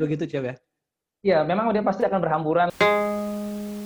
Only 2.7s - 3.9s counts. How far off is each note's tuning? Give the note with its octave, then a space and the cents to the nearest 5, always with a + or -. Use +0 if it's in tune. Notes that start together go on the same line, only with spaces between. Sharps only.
G#3 -5